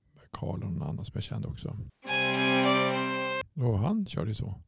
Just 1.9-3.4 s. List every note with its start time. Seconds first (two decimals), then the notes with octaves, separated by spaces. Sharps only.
2.08 C3 G3 C4 G#5
2.37 G#5
2.66 D5
2.94 C5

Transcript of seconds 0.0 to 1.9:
Karl och någon annan som jag kände också.